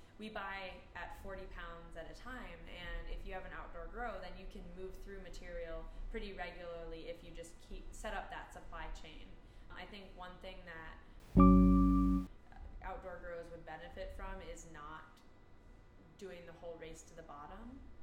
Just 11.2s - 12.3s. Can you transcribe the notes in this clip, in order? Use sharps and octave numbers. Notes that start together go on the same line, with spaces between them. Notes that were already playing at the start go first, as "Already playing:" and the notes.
G#1 F#3 C#4 D6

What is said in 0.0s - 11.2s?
we buy at 40 pounds at a time and if you have an outdoor grow then you can move through material pretty regularly if you just keep set up that supply chain. I think one thing that